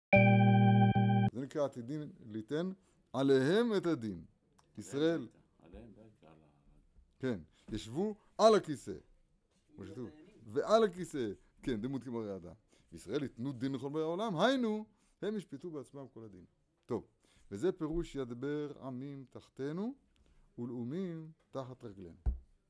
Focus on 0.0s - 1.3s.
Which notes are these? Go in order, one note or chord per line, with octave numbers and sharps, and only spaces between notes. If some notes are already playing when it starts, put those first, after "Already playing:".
A#2 G3 G5
A#2 G3